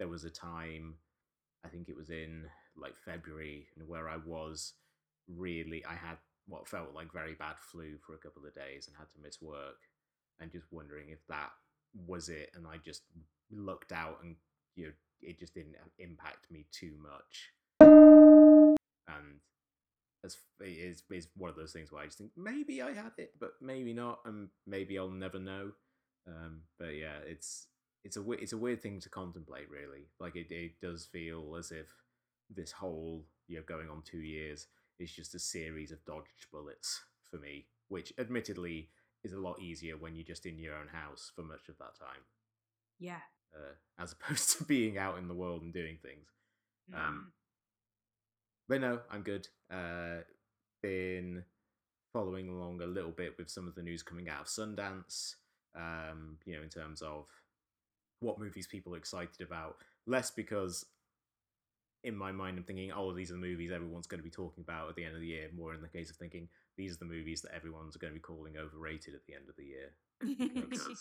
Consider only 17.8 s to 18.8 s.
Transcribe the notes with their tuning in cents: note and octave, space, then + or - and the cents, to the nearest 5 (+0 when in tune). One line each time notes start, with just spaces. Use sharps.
D4 +40 D#5 +0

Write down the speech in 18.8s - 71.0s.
And as it is is one of those things where i just think maybe i had it but maybe not and maybe i'll never know um but yeah it's it's a it's a weird thing to contemplate really like it, it does feel as if this whole you know going on two years is just a series of dodged bullets for me which admittedly is a lot easier when you're just in your own house for much of that time Yeah. uh, as opposed to being out in the world and doing things Um, but no, I'm good. Uh, been following along a little bit with some of the news coming out of Sundance. Um, you know, in terms of what movies people are excited about. Less because in my mind I'm thinking, oh, these are the movies everyone's going to be talking about at the end of the year. More in the case of thinking these are the movies that everyone's going to be calling overrated at the end of the year.